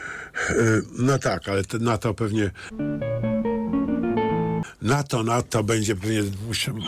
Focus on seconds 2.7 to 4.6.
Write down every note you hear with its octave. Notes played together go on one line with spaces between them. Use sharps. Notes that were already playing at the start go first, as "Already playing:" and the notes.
Already playing: A3
D2 D4
A#2 C#5
A3 C#5
A3 A#4
F2
C#4
A#3 D4
F4
A2
A4
E3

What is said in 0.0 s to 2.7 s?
E, No tak, ale to NATO pewnie,